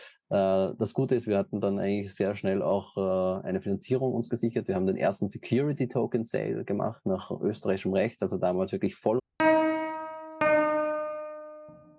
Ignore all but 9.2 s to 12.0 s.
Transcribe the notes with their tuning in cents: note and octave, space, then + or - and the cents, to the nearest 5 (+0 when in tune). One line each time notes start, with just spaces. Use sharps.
D#4 +25
D#4 -40